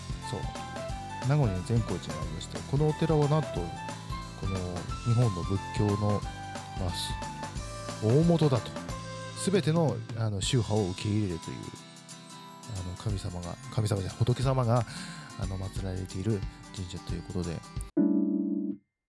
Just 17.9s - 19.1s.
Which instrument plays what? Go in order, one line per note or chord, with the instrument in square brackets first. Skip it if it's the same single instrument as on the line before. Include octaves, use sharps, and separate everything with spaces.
[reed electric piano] G3 A3 C#4 D4 E4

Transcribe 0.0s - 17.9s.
そう。名古屋に善光寺がありましてこのお寺はなんとこの日本の仏教の、まあ、大元だと。全てのあの宗派を受け入れるというあの神様が神様じゃ仏様があの祀られている神社ということで。